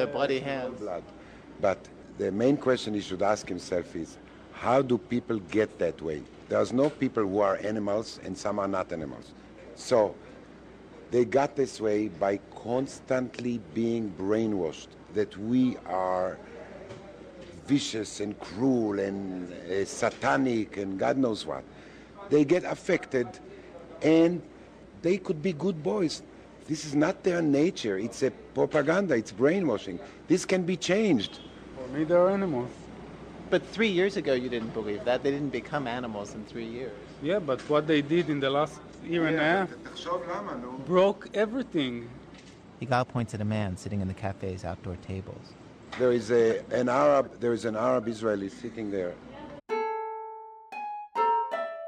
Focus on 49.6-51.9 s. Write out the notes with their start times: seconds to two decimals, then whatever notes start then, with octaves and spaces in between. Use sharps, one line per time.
49.69 G#4 A4
50.72 G#5
51.15 A4 C5 A#5
51.51 D5 E5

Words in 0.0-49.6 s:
their bloody hands. Blood. But the main question he should ask himself is, how do people get that way? There's no people who are animals and some are not animals. So they got this way by constantly being brainwashed that we are vicious and cruel and uh, satanic and God knows what. They get affected and they could be good boys. This is not their nature. It's a propaganda. It's brainwashing. This can be changed. For me, they're animals. But three years ago, you didn't believe that. They didn't become animals in three years. Yeah, but what they did in the last year and a half broke everything. Yigal points at a man sitting in the cafe's outdoor tables. There is a, an Arab. There is an Arab Israeli sitting there.